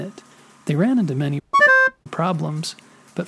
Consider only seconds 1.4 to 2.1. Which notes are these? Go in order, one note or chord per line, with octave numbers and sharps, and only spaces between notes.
C#6
D5
C5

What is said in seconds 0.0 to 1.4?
it. They ran into many